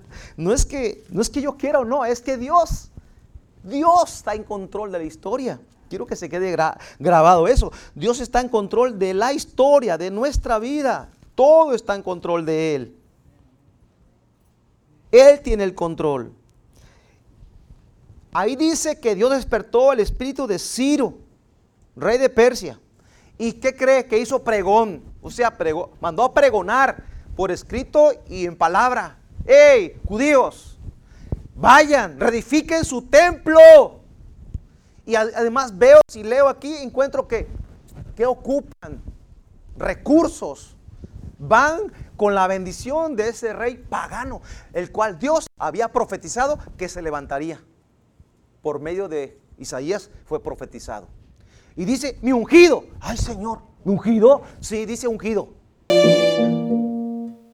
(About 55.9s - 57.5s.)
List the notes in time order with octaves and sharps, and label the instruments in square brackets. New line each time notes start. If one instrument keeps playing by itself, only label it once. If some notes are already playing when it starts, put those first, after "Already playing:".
Already playing: [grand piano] F3 [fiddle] D5
[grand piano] E3
A#3
A#3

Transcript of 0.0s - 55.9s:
No es que no es que yo quiera o no, es que Dios Dios está en control de la historia. Quiero que se quede grabado eso. Dios está en control de la historia, de nuestra vida. Todo está en control de Él. Él tiene el control. Ahí dice que Dios despertó el espíritu de Ciro rey de Persia. ¿Y qué cree que hizo pregón? O sea, mandó a pregonar por escrito y en palabra. ¡Ey, judíos! Vayan, reedifiquen su templo. Y además veo, si leo aquí, encuentro que, que ocupan recursos. Van con la bendición de ese rey pagano, el cual Dios había profetizado que se levantaría. Por medio de Isaías fue profetizado. Y dice, mi ungido. Ay, Señor, ¿mi ungido? Sí, dice ungido.